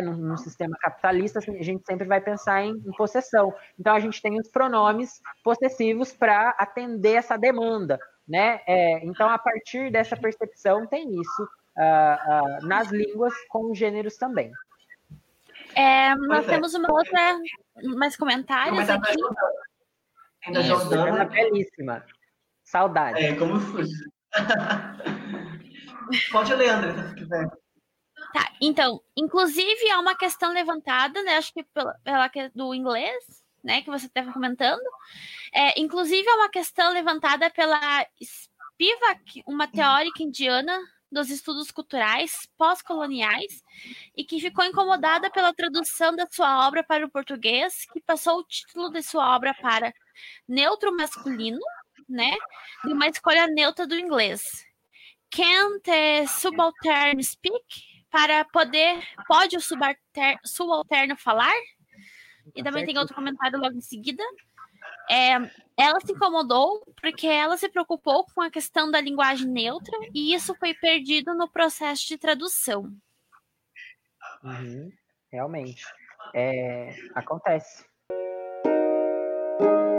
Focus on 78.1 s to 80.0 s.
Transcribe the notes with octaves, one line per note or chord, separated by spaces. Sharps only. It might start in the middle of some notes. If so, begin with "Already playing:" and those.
Already playing: F#4 A#4 C#5
D#4 F#4 A#4
G#3 D#4 G#4